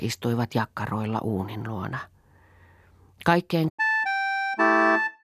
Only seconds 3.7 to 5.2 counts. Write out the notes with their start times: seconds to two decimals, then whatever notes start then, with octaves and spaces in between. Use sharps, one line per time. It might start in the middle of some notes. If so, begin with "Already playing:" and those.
3.79 A5
4.06 G5
4.58 A3 E4 G4 A5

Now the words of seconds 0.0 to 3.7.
istuivat jakkaroilla uunin luona. Kaikkeen